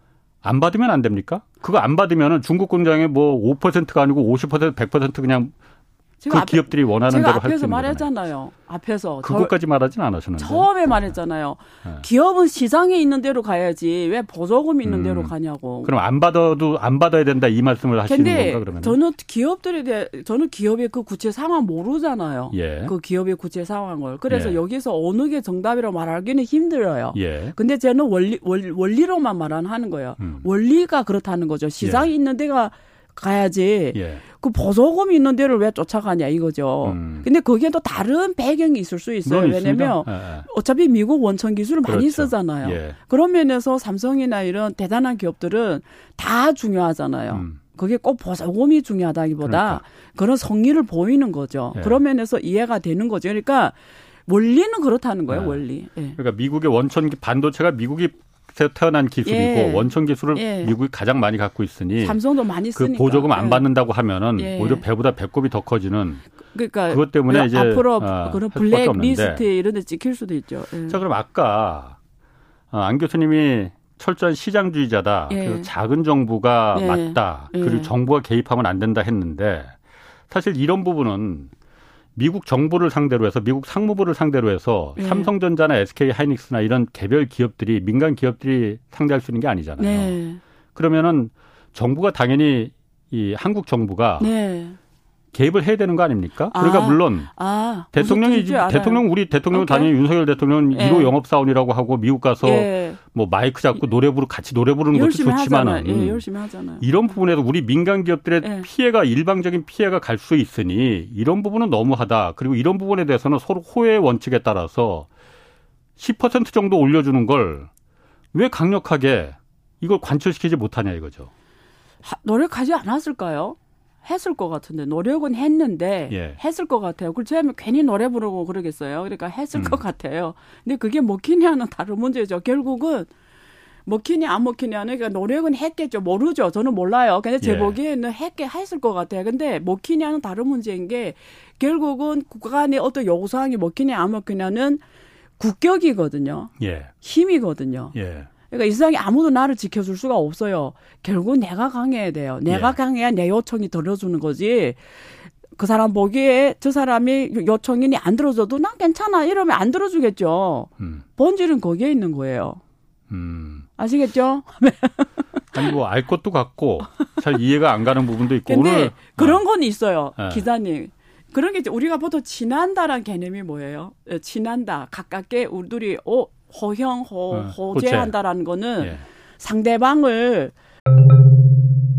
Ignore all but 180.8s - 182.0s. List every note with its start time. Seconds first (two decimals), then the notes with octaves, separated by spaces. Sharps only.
180.86 C3
180.98 D3
181.10 C3